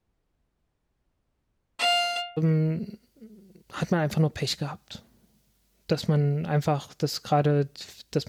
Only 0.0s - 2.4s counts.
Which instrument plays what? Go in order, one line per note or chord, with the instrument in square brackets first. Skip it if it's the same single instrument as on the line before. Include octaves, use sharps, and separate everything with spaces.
[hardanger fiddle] F5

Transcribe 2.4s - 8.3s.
ähm, hat man einfach nur Pech gehabt? Dass man einfach, dass gerade, dass